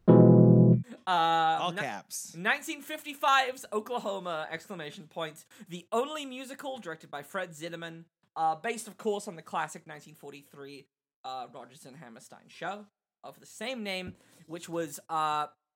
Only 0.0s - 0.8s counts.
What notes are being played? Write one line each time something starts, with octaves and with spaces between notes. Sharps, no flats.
B2 E3 F3 G#3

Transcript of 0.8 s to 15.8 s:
Uh, All caps. 1955's Oklahoma exclamation point. The only musical directed by Fred Zinnemann, uh, based of course on the classic 1943 uh, Rodgers and Hammerstein show of the same name, which was uh,